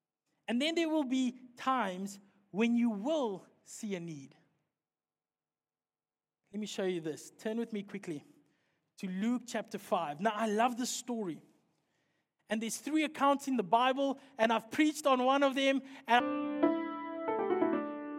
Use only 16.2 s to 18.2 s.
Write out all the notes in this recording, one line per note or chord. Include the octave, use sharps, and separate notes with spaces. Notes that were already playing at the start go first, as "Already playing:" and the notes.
Already playing: C4 D4
E4
A4
G4
F#4
E4
D4